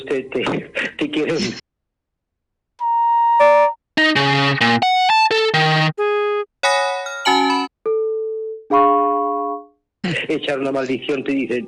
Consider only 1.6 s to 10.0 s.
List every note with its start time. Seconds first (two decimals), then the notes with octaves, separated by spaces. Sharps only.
2.82 A#5
3.40 D5
3.98 D#4
4.16 C#3
4.61 A#2
4.82 F#5
5.10 A5
5.31 A4
5.54 D#3
5.98 G#4
6.63 C#5 F#5 G#5 B5 D#6 A#6
7.06 F6
7.25 C#4 F#4 G#5 A5 F#7
7.50 B5
7.86 A4
8.70 D4 G#4 F5 B5 C#6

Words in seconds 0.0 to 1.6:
te, te, quieren